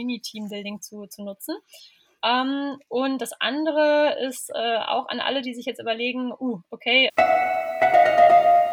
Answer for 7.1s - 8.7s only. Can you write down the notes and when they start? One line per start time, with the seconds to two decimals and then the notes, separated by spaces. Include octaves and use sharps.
7.18 E5 F#5
7.82 E5 F#5
7.94 D#5 F5
8.05 D#5 F5
8.18 D#5 F5
8.30 D#5 F5